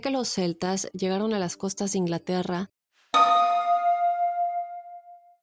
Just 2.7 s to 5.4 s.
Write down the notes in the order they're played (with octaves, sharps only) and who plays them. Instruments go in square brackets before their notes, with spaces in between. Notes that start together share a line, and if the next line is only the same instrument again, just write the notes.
[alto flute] F5 [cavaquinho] D#6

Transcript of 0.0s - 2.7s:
que los celtas llegaron a las costas de Inglaterra